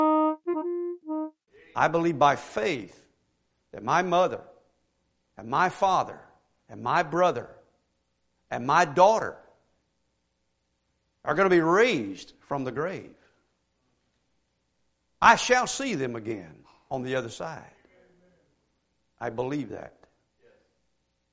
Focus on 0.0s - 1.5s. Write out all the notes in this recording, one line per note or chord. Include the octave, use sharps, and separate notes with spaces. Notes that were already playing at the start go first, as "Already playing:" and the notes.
Already playing: D#4
F4
D#4
F4
D#4